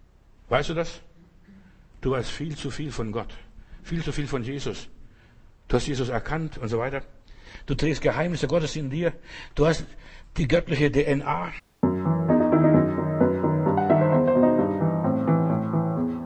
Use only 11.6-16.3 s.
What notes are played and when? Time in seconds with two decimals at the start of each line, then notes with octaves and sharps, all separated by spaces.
11.83 F#2
12.05 E3
12.28 E2 D#4
12.40 D#4
12.52 D#3 E4
12.64 D#4
12.74 F#2
12.98 D#3
13.20 F#2 B4
13.43 D#3
13.66 G2
13.77 F#5
13.90 D#3 E5
14.01 C5
14.12 E2 C5
14.28 C5
14.35 B2
14.43 D#4
14.58 G2
14.81 E3
15.04 A2 C4
15.27 E3
15.49 A2
15.73 E3
15.96 E2